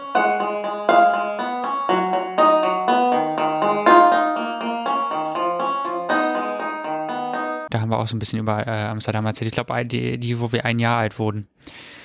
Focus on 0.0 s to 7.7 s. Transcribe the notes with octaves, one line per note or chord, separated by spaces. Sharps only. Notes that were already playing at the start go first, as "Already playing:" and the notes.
Already playing: C#4
G#3 F#5
G#3
G#3
G#3 F5
G#3
B3
C#4
F#3
F#3
D#4 D#5
F#3
B3
D#3
D#3
G#3
D#4 F4
D#4
A#3
A#3
C#4
D#3
F3
C#4
F3
B3 D#4
G#3
D#4
D#3
B3
D#4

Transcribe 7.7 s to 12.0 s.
Da haben wir auch so ein bisschen über äh, Amsterdam erzählt. Ich glaube, die, die, wo wir ein Jahr alt wurden.